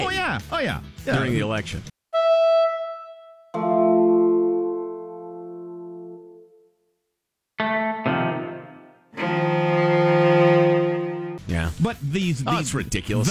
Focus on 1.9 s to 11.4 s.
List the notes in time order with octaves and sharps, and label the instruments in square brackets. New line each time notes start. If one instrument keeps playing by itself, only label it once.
[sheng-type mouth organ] E5
[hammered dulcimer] F3 A3
[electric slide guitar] A3
C3 D#3 F3
[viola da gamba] D#3 F3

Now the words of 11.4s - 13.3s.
Yeah, But these, Oh, these it's ridiculous.